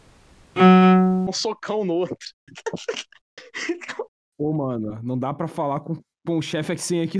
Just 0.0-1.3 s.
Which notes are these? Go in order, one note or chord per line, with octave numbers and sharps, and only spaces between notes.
F#3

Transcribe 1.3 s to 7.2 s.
um socão no outro. Pô, mano, não dá pra falar com, com o chefe assim aqui